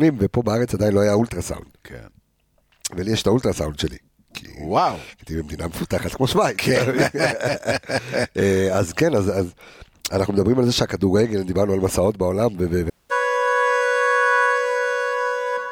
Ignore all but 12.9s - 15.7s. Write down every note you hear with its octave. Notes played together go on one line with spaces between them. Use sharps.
B4 C#5